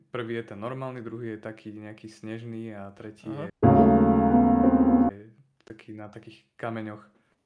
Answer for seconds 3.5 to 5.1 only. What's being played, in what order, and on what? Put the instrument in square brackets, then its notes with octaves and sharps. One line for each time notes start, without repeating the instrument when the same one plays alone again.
[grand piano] D#2 C#3 F#3 [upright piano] A3
[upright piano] G#3
A3
A#3
B3
C4
B3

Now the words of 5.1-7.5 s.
je taký na takých kameňoch.